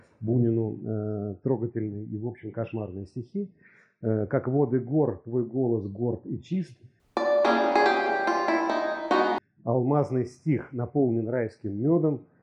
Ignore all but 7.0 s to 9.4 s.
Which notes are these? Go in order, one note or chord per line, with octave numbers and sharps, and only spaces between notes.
D5
E3 G3 A#3 C#4 G#4
G#4
G4
F4
E4
D#4
G#3 B3 D#4 F#4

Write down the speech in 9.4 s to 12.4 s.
алмазный стих наполнен райским медом,